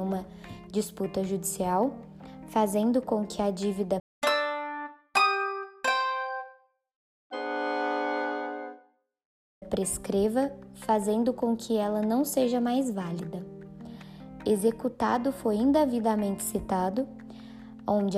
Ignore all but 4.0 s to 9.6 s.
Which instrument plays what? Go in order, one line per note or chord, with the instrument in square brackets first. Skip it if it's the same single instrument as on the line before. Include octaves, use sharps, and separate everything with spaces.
[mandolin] D4 E6
G4 D#6
C5 G5
[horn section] B3 D4 G#4 C5 F#5